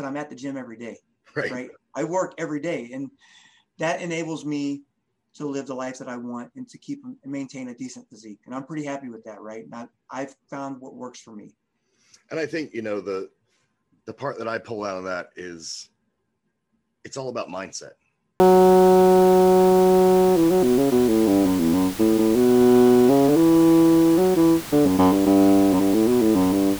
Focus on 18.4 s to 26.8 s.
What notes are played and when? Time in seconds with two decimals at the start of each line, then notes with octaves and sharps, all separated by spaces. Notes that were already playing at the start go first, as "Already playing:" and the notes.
Already playing: F#3
20.36 E3
20.51 F#3
20.63 B2
20.78 C#3
20.91 B2
21.09 A2
21.27 G2
21.46 F#2
21.59 E2
21.73 F#2
21.99 A2
22.18 A2
22.36 B2
23.09 C#3
23.29 D3
23.36 E3
24.18 F#3
24.36 E3
24.72 D3
24.86 F#2
24.99 F#2
25.13 G2
25.26 G2
25.73 F#2
25.80 G2
25.94 A2
26.08 B2
26.22 A2
26.35 F#2
26.53 G2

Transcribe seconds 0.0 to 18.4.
i'm at the gym every day right, right? I work every day. And that enables me to live the life that i want and to keep and maintain a decent physique. And i'm pretty happy with that right? I've found what works for me. And i think you know the the part that i pull out of that is it's all about mindset.